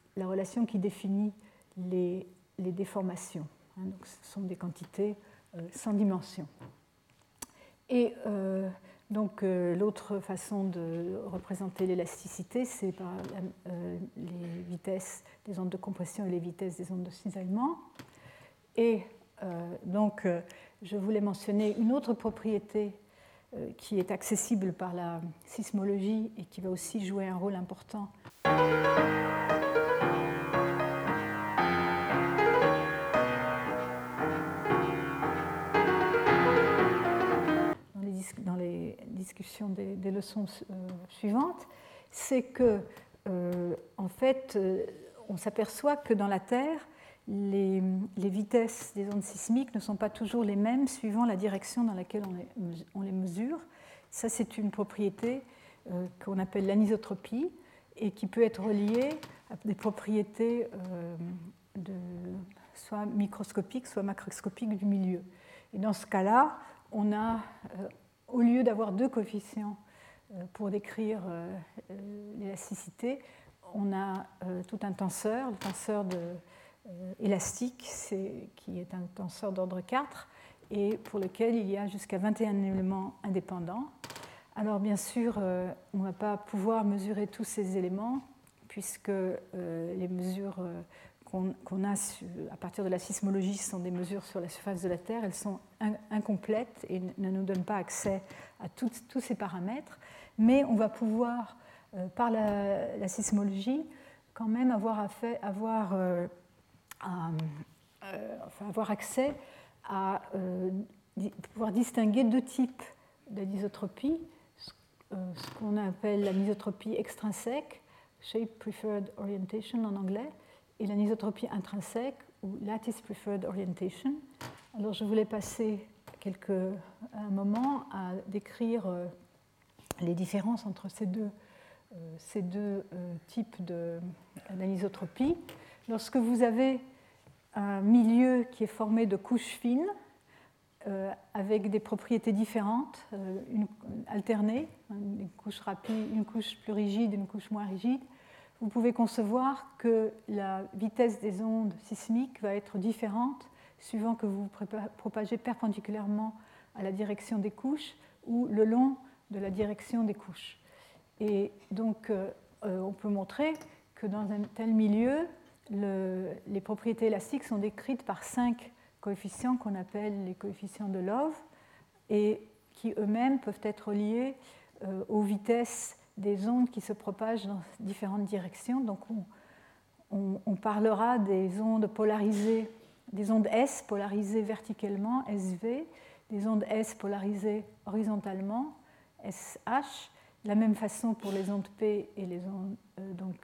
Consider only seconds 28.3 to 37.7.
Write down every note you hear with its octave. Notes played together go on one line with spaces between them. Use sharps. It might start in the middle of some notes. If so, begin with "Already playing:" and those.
D#2 D#3 C#5
B4
A#4
C#5
G#1 G#2 D#3 D#5
D#2 D#3 D#5
C#5
A#4
B4
D#2 C#3 F3
C#2 C#3 F3 C#5
D#5
G#1 G#2 D#3
F#1 F2 F3
C#2 C#3 F3
G#4
A#4
B4
D#2 D#3 C#5
C#2 B2 D#5
B1 B2
F#1 F2 D#3
G#4
D#2 C#3 F3 F#4
F1 F2 D#3
G#1 F#2 D#3 G#4
F#4
F#4
A#4
F#1 F2 C#3 F3 G#4
B4
A#4
G#4
B1 A#2 F3 F#4
F4
F#4
F#1 F2 D#3 F4
D#4
F4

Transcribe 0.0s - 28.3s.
la relation qui définit les, déformations. Hein. donc, ce sont des quantités euh, sans dimension. Et donc euh, l'autre façon de représenter l'élasticité, c'est par euh, les vitesses des ondes de compression et les vitesses des ondes de cisaillement. Et euh, donc je voulais mentionner une autre propriété qui est accessible par la sismologie et qui va aussi jouer un rôle important